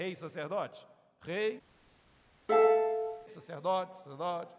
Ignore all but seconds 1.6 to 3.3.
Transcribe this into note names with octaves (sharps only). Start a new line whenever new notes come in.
A4 E5 F5 A5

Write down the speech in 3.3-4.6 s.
sacerdote, sacerdote,